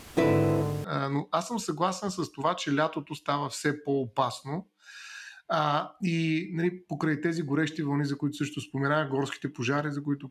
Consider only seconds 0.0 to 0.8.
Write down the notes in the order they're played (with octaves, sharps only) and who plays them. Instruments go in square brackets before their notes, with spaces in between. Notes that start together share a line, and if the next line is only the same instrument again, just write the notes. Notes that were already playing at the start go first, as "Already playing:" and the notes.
[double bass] G#1 D3 [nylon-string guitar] C4 E4 B4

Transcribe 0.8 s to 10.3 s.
А, но аз съм съгласен с това, че лятото става все по-опасно а, и нали, покрай тези горещи вълни, за които също спомена, горските пожари, за които